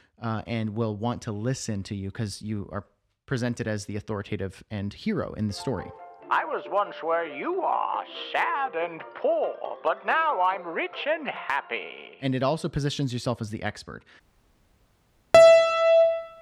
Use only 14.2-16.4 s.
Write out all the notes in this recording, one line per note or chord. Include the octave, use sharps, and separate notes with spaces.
E5